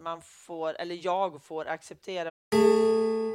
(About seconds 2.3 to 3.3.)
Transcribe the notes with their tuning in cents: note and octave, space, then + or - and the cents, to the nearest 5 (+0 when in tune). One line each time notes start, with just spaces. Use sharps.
A3 +15 G#4 -15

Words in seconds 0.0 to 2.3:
man får, eller jag får acceptera